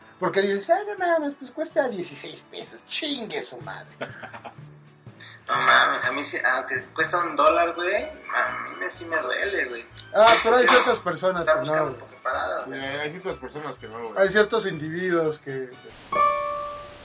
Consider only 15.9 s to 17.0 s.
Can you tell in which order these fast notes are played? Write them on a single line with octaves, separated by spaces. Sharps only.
C#6 D5 D6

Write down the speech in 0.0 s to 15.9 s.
Porque dices, ay, no mames, pues cuesta 16 pesos. Chingue su madre. No mames, a mí sí, aunque cuesta un dólar, güey, a mí me, sí me duele, güey. Ah, pero hay ciertas personas que no. Güey. Hay ciertas personas que no, güey. Hay ciertos individuos que